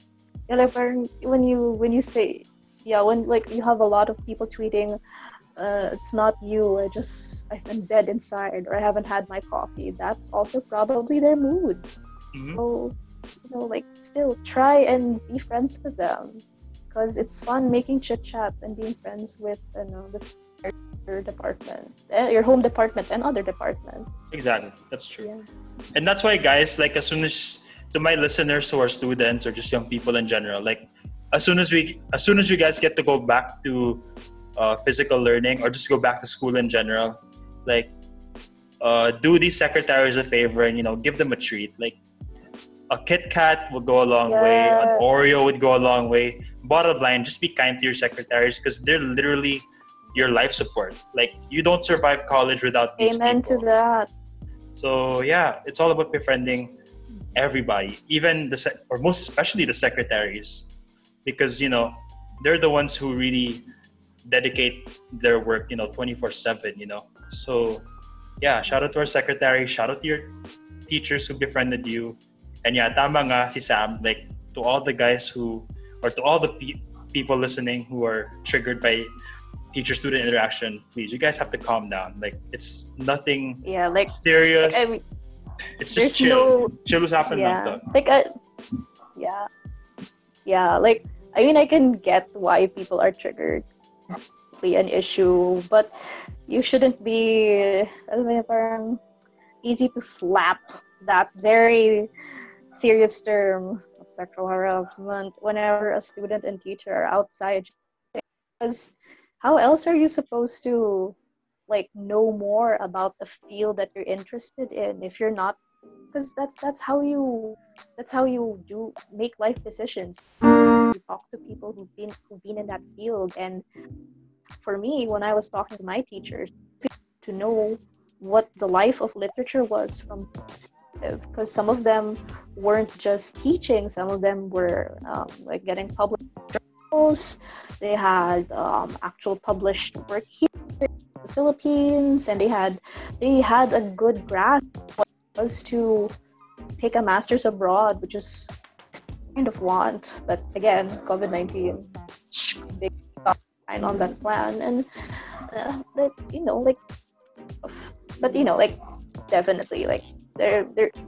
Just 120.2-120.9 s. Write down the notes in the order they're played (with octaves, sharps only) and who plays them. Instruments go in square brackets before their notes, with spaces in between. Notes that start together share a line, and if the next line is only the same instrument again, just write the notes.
[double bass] A#3 [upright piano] D4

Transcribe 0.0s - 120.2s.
yeah, like parang when you when you say yeah when like you have a lot of people tweeting uh, it's not you i just i'm dead inside or i haven't had my coffee that's also probably their mood Mhm. so you know like still try and be friends with them because it's fun making chit chat and being friends with you know this your department, eh, your home department, and other departments. Exactly. That's true. Yeah. And that's why, guys, like as soon as to my listeners who are students or just young people in general, like as soon as we, as soon as you guys get to go back to uh, physical learning or just go back to school in general, like uh, do these secretaries a favor and you know give them a treat. Like a Kit Kat would go a long way, an Oreo would go a long way. Bottom line, just be kind to your secretaries because they're literally your life support. Like you don't survive college without these Amen people. to that. So yeah, it's all about befriending everybody, even the sec- or most especially the secretaries, because you know they're the ones who really dedicate their work, you know, twenty four seven. You know, so yeah, shout out to our secretary, shout out to your teachers who befriended you, and yeah, tama nga si Sam, like to all the guys who or to all the pe- people listening who are triggered by teacher student interaction, please, you guys have to calm down. Like it's nothing Yeah, like, serious. I mean, it's just chill. no chill usapin lang yeah, to. like I, yeah, yeah, like I mean, I can get why people are triggered, Be an issue, but you shouldn't be, alam mo yun, parang easy to slap that very serious term of sexual harassment whenever a student and teacher are outside. Because how else are you supposed to like know more about the field that you're interested in if you're not because that's that's how you that's how you do make life decisions.